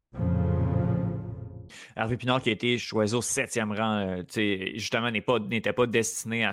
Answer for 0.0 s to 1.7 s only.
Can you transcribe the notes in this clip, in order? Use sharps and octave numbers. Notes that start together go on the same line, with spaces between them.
A1 F2 A#2 C#3 F3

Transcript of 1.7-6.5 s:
Hervé Pinard, qui a été choisi au septième rang, euh, justement, n'était pas, destiné à